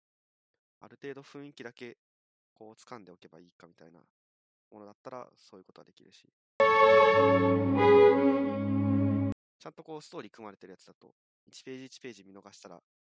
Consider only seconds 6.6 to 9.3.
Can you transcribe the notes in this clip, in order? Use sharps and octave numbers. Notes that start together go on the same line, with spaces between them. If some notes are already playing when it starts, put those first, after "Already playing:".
Already playing: A4 C#5
G#2 F#3 C#4
G#4 B4
C#4
G#2 G#3 C#4